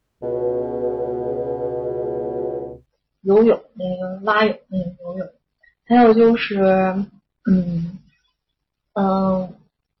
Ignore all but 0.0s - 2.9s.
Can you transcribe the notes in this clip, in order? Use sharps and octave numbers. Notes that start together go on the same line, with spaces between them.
C#2 B2